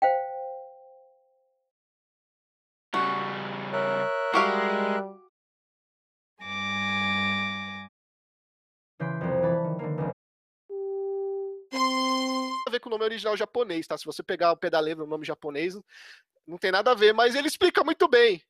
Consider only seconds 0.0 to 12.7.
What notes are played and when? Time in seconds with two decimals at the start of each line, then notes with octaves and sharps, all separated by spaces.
0.02 C5 F5 G5
2.94 C#3 G3 F#4
3.73 A#4 C#5 E5 F#6
4.34 G3 G#3 F#4 G4 F5
6.42 G2 G#5 D6 A#6
9.00 C#3 E3 C6 G6 B6 D7
9.21 C2 F2
9.43 E3 A5 B5
9.64 D#3
9.79 D3 D#3 A#3
9.98 F1 C#2
10.71 G4
11.73 C4 C6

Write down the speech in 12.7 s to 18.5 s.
a ver com o nome original japonês, tá? Se você pegar o pedaleiro no nome japonês, não tem nada a ver, mas ele explica muito bem.